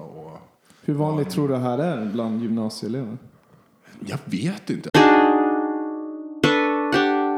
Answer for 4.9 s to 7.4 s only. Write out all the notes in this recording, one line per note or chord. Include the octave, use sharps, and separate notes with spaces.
D4 D#4 F#4 G#4
D4 A4 B4 C#6
D4 G4 F#5